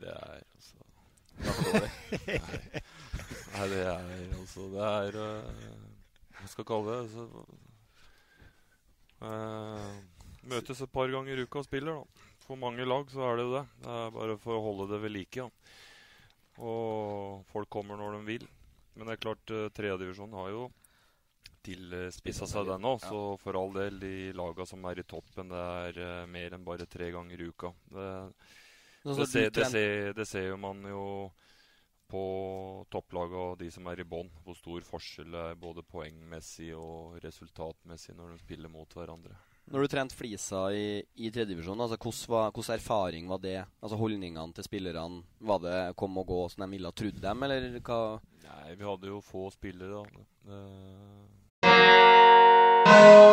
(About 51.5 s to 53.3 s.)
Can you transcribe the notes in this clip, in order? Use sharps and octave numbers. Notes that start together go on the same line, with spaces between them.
F#3 A#3
G#3 B3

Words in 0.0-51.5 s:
det er altså. Nei, Nei, det er altså Det er uh, Hva skal jeg kalle det? Så, uh, møtes et par ganger i uka og spiller, da. For mange lag så er det det. Det er bare for å holde det ved like. Ja. Og folk kommer når de vil. Men det er klart, tredjedivisjonen tredjedivisjon har jo tilspissa seg den òg. Så for all del, de laga som er i toppen, det er eh, mer enn bare tre ganger i uka. Det, det, ser, det, ser, det ser jo man jo på topplaget og de som er i bånn, hvor stor forskjell det er både poengmessig og resultatmessig når de spiller mot hverandre. Når du trente Flisa i, i tredjedivisjon, altså, hvordan, erfaring var det? Altså Holdningene til spillerne? Var det kom og gå som de ville ha trodd dem, eller hva? Nei, vi hadde jo få spillere. Det,